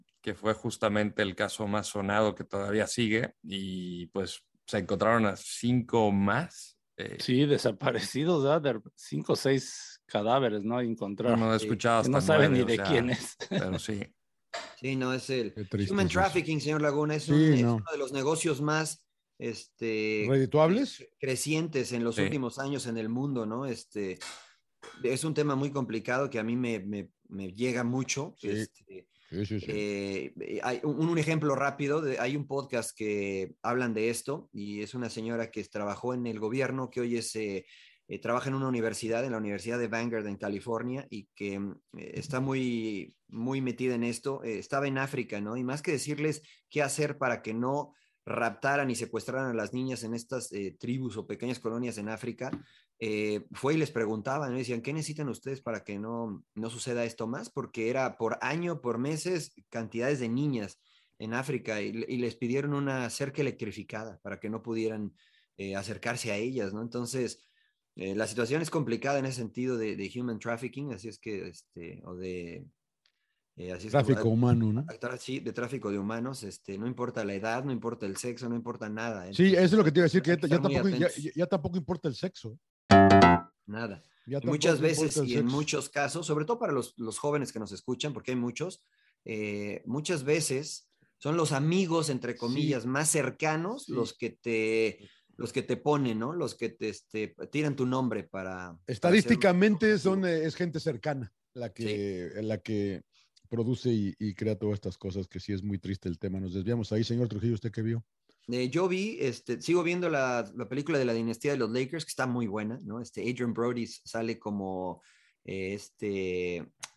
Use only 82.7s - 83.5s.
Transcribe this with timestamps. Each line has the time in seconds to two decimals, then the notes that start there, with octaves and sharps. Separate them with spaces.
82.91 G2
83.10 G2
83.22 F2